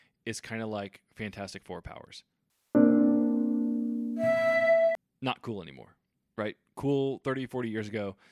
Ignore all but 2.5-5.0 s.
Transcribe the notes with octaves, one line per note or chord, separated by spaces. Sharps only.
A#3 C4 D4
E5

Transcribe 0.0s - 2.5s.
is kind of like Fantastic Four powers.